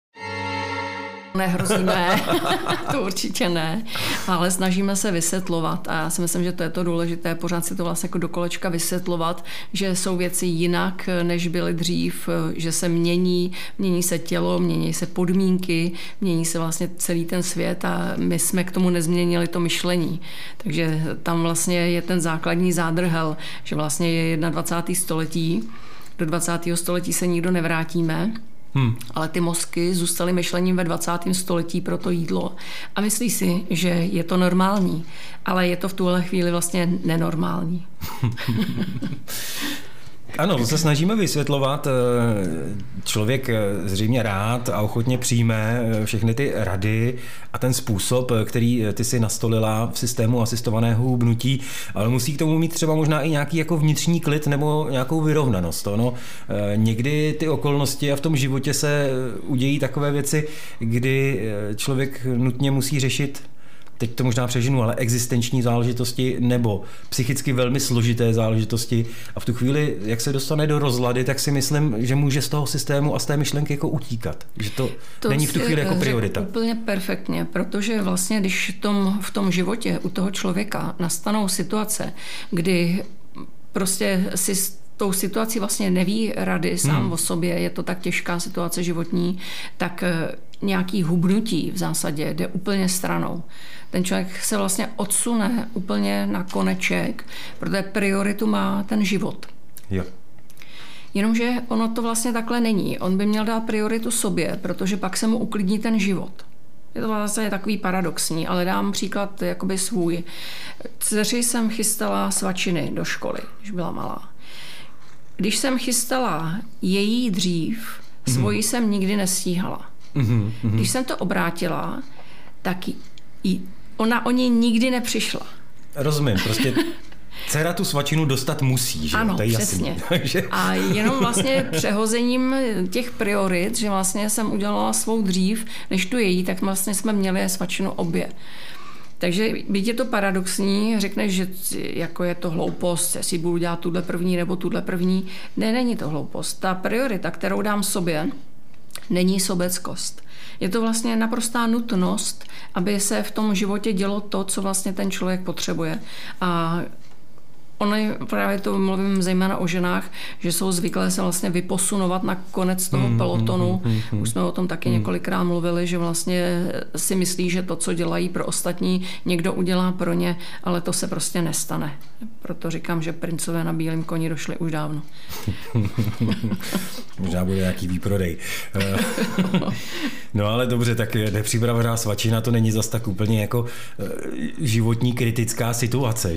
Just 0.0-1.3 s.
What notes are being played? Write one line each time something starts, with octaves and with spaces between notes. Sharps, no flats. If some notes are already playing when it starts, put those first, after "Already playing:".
G2 C#4 A4 A#4 A#5 C7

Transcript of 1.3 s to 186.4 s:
nehrozíme, to určitě ne, ale snažíme se vysvětlovat a já si myslím, že to je to důležité, pořád si to vlastně jako do kolečka vysvětlovat, že jsou věci jinak, než byly dřív, že se mění, mění se tělo, mění se podmínky, mění se vlastně celý ten svět a my jsme k tomu nezměnili to myšlení. Takže tam vlastně je ten základní zádrhel, že vlastně je 21. století, do 20. století se nikdo nevrátíme, Hmm. Ale ty mozky zůstaly myšlením ve 20. století pro to jídlo a myslí si, že je to normální, ale je to v tuhle chvíli vlastně nenormální. Ano, to se snažíme vysvětlovat. Eh, člověk eh, zřejmě rád a ochotně přijme eh, všechny ty rady a ten způsob, který ty si nastolila v systému asistovaného hubnutí, ale musí k tomu mít třeba možná i nějaký jako vnitřní klid nebo nějakou vyrovnanost. Ono, někdy ty okolnosti a v tom životě se udějí takové věci, kdy člověk nutně musí řešit teď to možná přežinu, ale existenční záležitosti nebo psychicky velmi složité záležitosti a v tu chvíli, jak se dostane do rozlady, tak si myslím, že může z toho systému a z té myšlenky jako utíkat. Že to, to není v tu chvíli jako priorita. Úplně perfektně, protože vlastně, když tom, v tom životě u toho člověka nastanou situace, kdy prostě si tou situací vlastně neví rady sám hmm. o sobě, je to tak těžká situace životní, tak eh, nějaký hubnutí v zásadě jde úplně stranou. Ten člověk se vlastně odsune úplně na koneček, protože prioritu má ten život. Jo. Jenomže ono to vlastně takhle není. On by měl dát prioritu sobě, protože pak se mu uklidní ten život. Je to vlastně takový paradoxní, ale dám příklad jakoby svůj. Dceři jsem chystala svačiny do školy, když byla malá. Když jsem chystala její dřív, mm-hmm. svoji jsem nikdy nestíhala. Mm-hmm. Když jsem to obrátila, tak jí, ona o něj nikdy nepřišla. Rozumím, prostě Dcera tu svačinu dostat musí, že Ano, to je přesně. A jenom vlastně přehozením těch priorit, že vlastně jsem udělala svou dřív, než tu její, tak vlastně jsme měli svačinu obě. Takže byť je to paradoxní, řekneš, že jako je to hloupost, jestli budu dělat tuhle první nebo tuhle první. Ne, není to hloupost. Ta priorita, kterou dám sobě, není sobeckost. Je to vlastně naprostá nutnost, aby se v tom životě dělo to, co vlastně ten člověk potřebuje. A Ono právě to mluvím zejména o ženách, že jsou zvyklé se vlastně vyposunovat na konec toho mm, pelotonu. Mm, mm, mm, Už jsme o tom taky několikrát mluvili, že vlastně si myslí, že to, co dělají pro ostatní, někdo udělá pro ně, ale to se prostě nestane. Proto říkám, že princové na bílém koni došli už dávno. Možná bude nějaký výprodej. no ale dobře, tak nepřipravená svačina to není zas tak úplně jako eh, životní kritická situace,